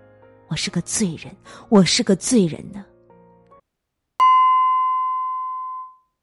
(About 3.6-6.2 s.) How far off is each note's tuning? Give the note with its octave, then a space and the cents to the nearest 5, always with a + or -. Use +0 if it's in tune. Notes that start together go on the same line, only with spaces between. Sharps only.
C6 -35